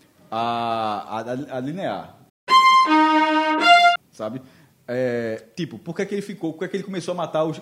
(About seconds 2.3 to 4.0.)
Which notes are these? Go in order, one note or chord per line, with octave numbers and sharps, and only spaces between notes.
C6
D#4
F5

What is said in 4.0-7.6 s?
sabe? É, tipo, por que, que ele ficou, por que, que ele começou a matar os,